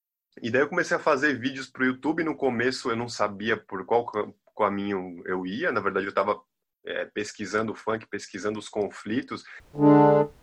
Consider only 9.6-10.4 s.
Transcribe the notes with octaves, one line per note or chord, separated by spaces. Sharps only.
D3 G#3 D4